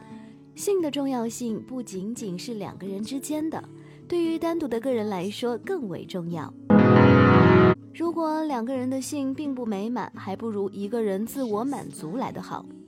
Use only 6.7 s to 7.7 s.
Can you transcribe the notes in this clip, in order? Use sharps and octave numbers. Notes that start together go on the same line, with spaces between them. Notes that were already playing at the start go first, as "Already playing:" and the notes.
Already playing: G#2 C#3 E3 G#3 B3 G#4
B2
F#2
F#3
E3
F#3